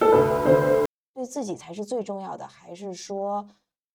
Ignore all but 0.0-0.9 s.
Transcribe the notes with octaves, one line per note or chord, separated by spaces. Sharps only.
A4
D2 B4
D3 C5